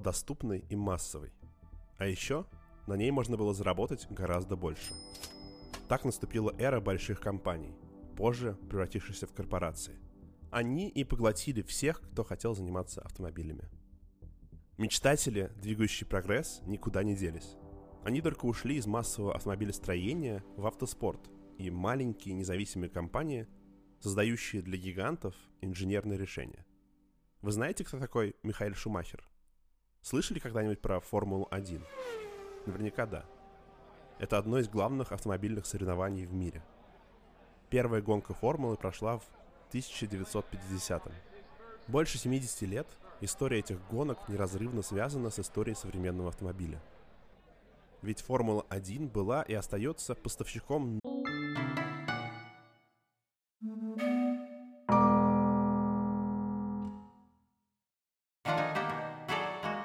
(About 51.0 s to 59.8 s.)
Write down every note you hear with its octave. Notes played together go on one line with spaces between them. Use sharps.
B3 C#4
D3 E6 A6 C7
C3 A#3 E4
E4 F#5
A#2 F#5 D6
A3
A3
B3 D5
E1 D6
D3 D#3 F3 D4 F4 F#5
D#4 G#5
A#3 B3 G4 C5
B2
F#3 E4 G#4 A4 D5 A#5
G#3 A#3 F#4